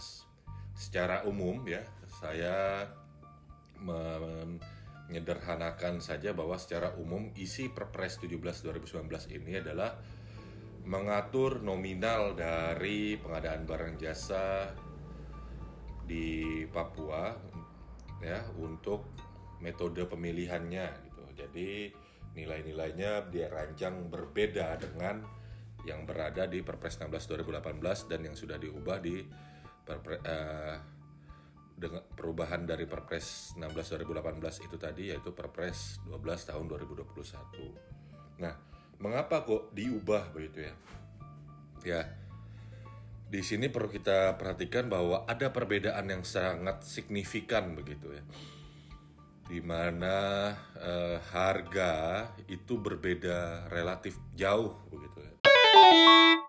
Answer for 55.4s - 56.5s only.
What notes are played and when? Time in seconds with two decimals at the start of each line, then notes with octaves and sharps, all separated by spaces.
55.45 C#5 D5
55.55 B4
55.64 A4
55.74 G4 A5
55.83 F#4
55.91 E4
56.07 C#6